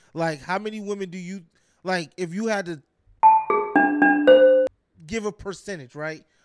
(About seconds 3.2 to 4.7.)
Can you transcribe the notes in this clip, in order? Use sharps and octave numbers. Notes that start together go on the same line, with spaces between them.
A5
G#4
D4
D4
C5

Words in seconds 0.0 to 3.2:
Like, how many women do you like? If you had to